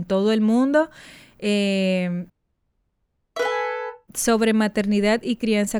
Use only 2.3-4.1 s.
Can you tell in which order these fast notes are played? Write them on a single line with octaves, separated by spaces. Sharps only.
E5 B4 A4 G#5